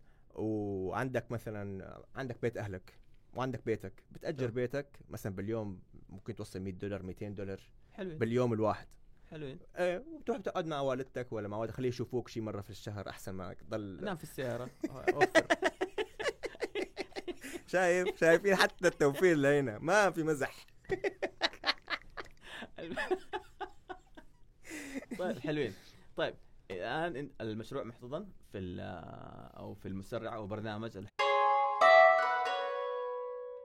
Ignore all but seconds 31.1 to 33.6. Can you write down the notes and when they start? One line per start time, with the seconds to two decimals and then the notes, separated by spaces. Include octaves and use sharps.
31.19 G#4 C#5 C6
31.81 F#4 D5 E5
32.18 B4 F#5
32.45 B4 C#5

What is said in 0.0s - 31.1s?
وعندك مثلا عندك بيت أهلك وعندك بيتك بتأجر Yeah. بيتك مثلا باليوم ممكن توصل 100 دولار 200 دولار حلوين باليوم الواحد. حلوين. إيه وبتروح بتقعد مع والدتك ولا مع والدك خليه يشوفوك شي مرة في الشهر أحسن ما تضل نام في السيارة. أوفر. شايف؟ شايفين حتى التوفير لهنا. ما في مزح. طيب حلوين. طيب الآن المشروع محتضن في أو في المسرع أو برنامج.